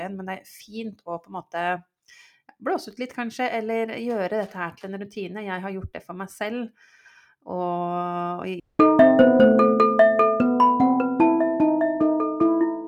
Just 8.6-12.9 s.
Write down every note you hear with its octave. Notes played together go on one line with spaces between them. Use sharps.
D#4 A4
C4 E5
B3 C5
A3 C5
A4
A4
E5
A4
B3 B4
B5
C4 F#5
B4
E4 A5
E5
D#4 A5
E5
D#4 A4
A4
E4 A4
E4